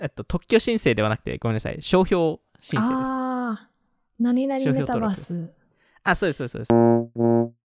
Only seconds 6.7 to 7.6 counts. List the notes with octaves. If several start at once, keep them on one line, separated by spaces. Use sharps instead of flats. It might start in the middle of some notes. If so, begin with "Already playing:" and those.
Already playing: A#2
A#2